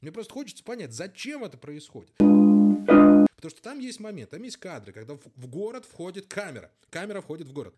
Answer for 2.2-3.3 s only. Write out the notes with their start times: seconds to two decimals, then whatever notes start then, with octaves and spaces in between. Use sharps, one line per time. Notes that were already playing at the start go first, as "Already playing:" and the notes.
Already playing: G#3 D4 F4 B4 D#5
2.89 G#3 D4 F4 B4 D#5